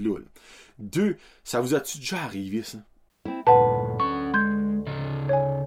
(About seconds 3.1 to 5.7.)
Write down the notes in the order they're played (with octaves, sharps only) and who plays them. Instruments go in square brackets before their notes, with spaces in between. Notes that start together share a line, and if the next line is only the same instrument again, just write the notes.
[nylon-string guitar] C4 E4
[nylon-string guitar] D2 B4 [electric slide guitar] G2 A#2 [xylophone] F#5 A5
[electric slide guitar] C#4 F#5 [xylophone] C#6
[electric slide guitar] G#3 [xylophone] C6 G6 G#6
[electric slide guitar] C#3 D5 D#5
[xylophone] C#5 G#5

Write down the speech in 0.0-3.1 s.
là. Deux, ça vous a-tu déjà arrivé, ça?